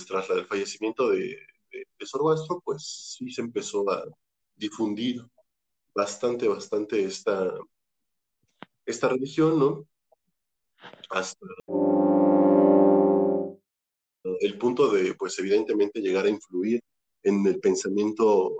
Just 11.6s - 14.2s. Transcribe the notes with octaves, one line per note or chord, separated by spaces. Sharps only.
G2 F3 G3 C#4 D4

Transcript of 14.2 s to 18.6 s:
el punto de, pues evidentemente, llegar a influir en el pensamiento